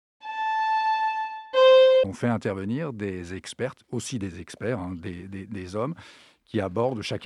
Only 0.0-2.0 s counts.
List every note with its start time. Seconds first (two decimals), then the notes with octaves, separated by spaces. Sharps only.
0.25 A5
1.54 C5